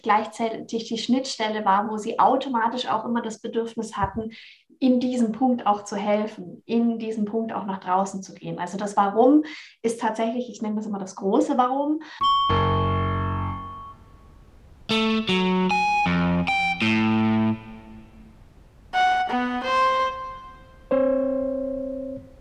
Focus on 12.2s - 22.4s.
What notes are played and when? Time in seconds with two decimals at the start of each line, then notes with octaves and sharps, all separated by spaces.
12.21 C#6 G7
12.49 F#1
14.91 A3
15.29 F#3
15.71 G#5
16.06 F2
16.48 G5
16.82 A2
18.94 F#5
19.30 B3
19.63 C5
20.91 C4 C5 C#5